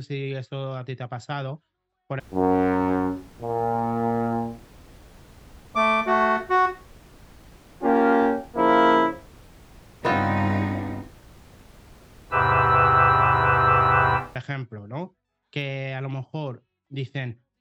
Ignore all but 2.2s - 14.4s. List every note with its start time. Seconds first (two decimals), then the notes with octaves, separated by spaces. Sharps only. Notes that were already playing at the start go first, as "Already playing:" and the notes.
2.33 F#2
3.41 A#2
5.75 A3 D6
6.06 A3 F#4
6.50 F#4
7.83 A#3 C#4 F4 G4
8.56 C#3 F3 A#3 E4
10.05 G2 C#3 B3 C4 D#4 F4
12.31 E2 G#2 C3 G4 B4 E6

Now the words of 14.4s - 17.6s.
ejemplo, ¿no? Que a lo mejor dicen,